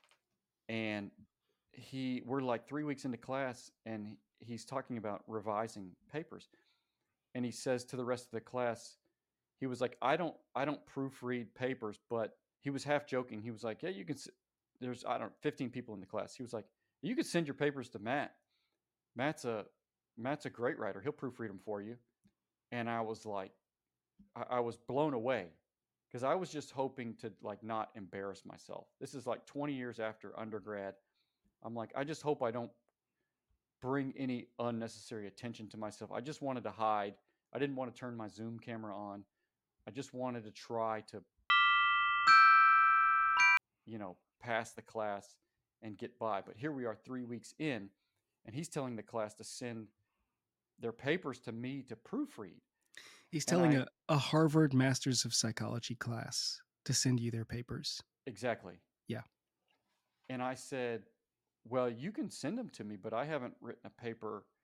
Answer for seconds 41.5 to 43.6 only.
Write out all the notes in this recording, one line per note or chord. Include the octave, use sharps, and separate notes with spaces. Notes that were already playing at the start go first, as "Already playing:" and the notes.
Already playing: D6 F6 B6 E7 G7
E6 G6 D7
B5 E6 G6 B6 D7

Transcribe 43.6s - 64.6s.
you know, pass the class and get by. But here we are 3 weeks in and he's telling the class to send their papers to me to proofread. He's telling I- a, a Harvard Masters of Psychology class to send you their papers. Exactly. Yeah. And I said, Well, you can send them to me, but I haven't written a paper